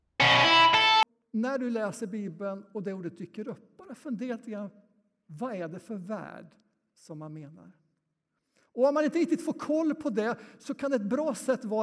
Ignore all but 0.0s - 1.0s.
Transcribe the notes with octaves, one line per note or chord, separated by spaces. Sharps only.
B2 C#4
E4
A4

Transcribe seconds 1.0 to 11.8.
när du läser Bibeln och det ordet dyker upp, bara fundera lite grann. Vad är det för värld som man menar? Och om man inte riktigt får koll på det så kan ett bra sätt vara